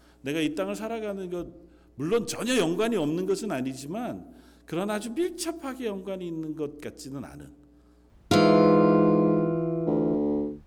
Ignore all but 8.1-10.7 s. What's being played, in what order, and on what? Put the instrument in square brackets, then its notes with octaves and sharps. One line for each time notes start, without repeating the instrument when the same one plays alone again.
[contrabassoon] G#2 [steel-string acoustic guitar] E3 F4
[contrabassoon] D2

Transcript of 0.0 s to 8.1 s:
내가 이 땅을 살아가는 것 물론 전혀 연관이 없는 것은 아니지만 그러나 아주 밀접하게 연관이 있는 것 같지는 않은